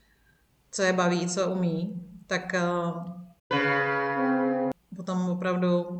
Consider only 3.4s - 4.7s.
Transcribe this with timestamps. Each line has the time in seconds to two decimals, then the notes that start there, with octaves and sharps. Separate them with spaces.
3.51 C#3 B4
4.17 C4